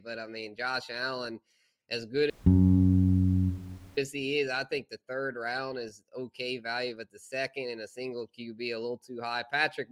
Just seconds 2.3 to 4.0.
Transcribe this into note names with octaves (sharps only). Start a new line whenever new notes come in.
F#2